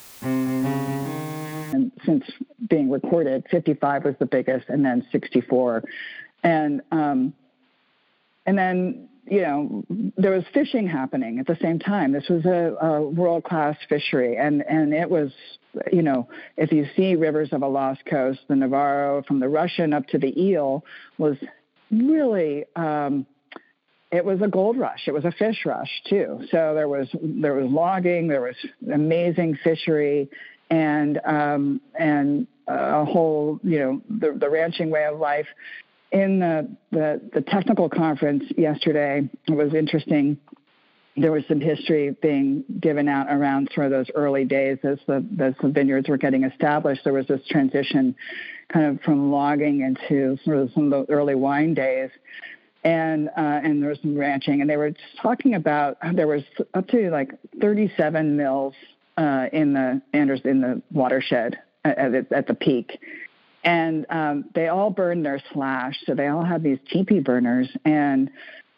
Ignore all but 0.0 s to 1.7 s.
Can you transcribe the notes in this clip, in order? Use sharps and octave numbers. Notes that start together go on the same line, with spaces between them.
C3
C#3
D#3